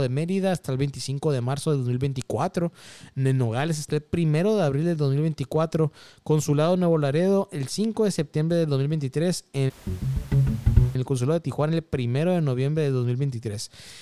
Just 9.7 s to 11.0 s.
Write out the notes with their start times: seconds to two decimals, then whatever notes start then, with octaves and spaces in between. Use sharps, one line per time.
9.87 F#2
10.02 C3
10.16 D3
10.32 C#3
10.47 A2
10.66 A#2
10.76 B2